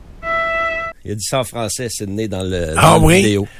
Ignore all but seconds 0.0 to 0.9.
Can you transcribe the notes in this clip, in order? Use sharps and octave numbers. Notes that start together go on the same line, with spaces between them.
E5